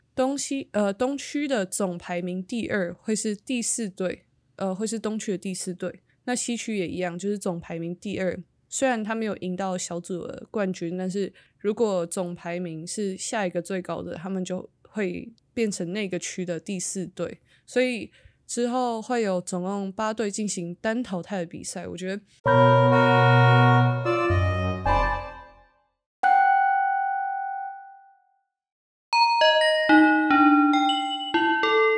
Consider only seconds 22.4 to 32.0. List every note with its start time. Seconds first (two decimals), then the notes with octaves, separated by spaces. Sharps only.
22.46 B2 A#4 C#5 B5 G6
22.91 F#4 A#4
24.05 F4 D5 E6
24.30 F#2 D#5
24.86 F1 C5 D5 G#5 A5 B5
26.23 F#5 G5 F#6
29.13 A#5
29.41 D#5
29.61 A#6
29.89 D#4
30.30 D4
30.73 G5
30.89 F#7
31.34 E4
31.63 A4